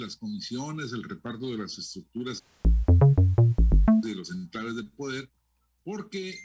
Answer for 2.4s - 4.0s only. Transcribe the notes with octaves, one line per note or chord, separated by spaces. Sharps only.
A1
F2
C#3
F#2
A#2
A1
G1
A3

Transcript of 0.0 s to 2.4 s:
las comisiones, el reparto de las estructuras